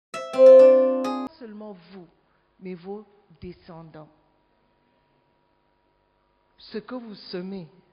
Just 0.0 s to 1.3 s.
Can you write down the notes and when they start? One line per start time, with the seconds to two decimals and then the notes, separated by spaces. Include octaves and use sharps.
0.14 E5
0.33 C4
0.46 F4
0.59 D4
1.04 G#4